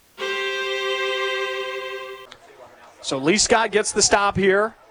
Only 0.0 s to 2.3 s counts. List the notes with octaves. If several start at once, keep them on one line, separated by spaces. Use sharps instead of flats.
G4 C5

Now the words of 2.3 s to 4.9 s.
So Lee Scott gets the stop here